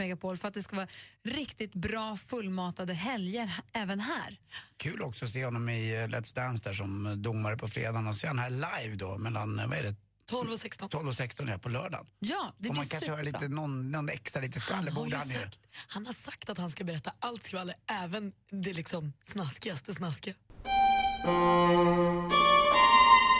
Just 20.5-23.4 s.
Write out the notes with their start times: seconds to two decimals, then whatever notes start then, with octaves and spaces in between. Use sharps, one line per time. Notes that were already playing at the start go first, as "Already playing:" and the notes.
20.67 G5
21.25 F3
22.30 D5 C#6
22.74 A#5 C6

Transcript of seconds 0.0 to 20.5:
Megapol för att det ska vara riktigt bra fullmatade helger även här. Kul också att se honom i eh, Let's Dance där som domare på fredagen och se han här live då mellan, eh, vad är det? 12 och 16. 12 och 16 här på lördagen. Ja, det och man kanske hör lite, någon, någon extra lite skvaller Han har, han sagt, han har sagt att han ska berätta allt skvaller, även det liksom snaskigaste snaskiga.